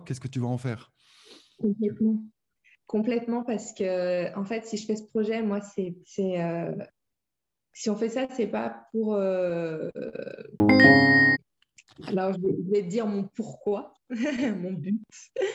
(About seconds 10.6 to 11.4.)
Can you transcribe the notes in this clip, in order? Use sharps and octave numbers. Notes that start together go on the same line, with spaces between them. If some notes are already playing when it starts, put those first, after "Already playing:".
Already playing: G#2
C4 C7
A#6
C#3